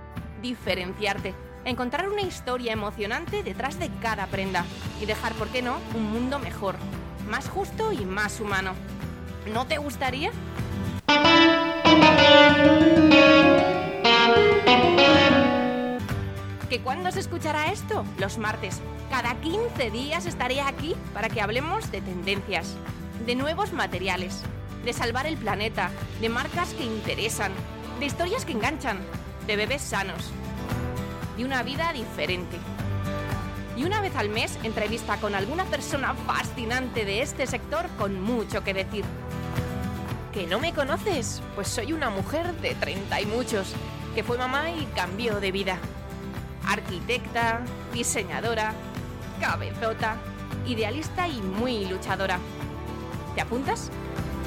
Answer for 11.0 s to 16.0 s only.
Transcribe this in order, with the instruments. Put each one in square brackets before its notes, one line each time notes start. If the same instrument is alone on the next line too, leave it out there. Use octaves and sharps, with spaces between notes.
[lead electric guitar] D4
[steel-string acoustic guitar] D4 [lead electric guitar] E4
[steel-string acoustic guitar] D#4 [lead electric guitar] E4
[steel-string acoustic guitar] D4 [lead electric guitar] D#4
[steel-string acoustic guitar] C#4 [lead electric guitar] D4
[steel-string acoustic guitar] D4
D#4
E4
D#4
[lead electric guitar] C#4 [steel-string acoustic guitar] D4
[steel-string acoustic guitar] D#4
F4
F#4
G4
[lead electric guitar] A#3
[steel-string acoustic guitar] G#4
G4
[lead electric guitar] B3 [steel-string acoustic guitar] F#4
[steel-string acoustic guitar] F4
[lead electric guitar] C#4
[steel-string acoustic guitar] D#4
D4
B3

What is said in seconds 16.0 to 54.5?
¿Que cuándo se escuchará esto? Los martes. Cada 15 días estaré aquí para que hablemos de tendencias, de nuevos materiales, de salvar el planeta, de marcas que interesan, de historias que enganchan, de bebés sanos, de una vida diferente. Y una vez al mes entrevista con alguna persona fascinante de este sector con mucho que decir. ¿Que no me conoces? Pues soy una mujer de 30 y muchos, que fue mamá y cambió de vida. Arquitecta, diseñadora, cabezota, idealista y muy luchadora. ¿Te apuntas?